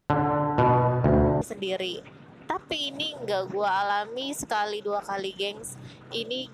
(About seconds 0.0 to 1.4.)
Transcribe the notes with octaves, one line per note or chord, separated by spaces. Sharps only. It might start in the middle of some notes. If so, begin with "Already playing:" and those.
D3
B2
D2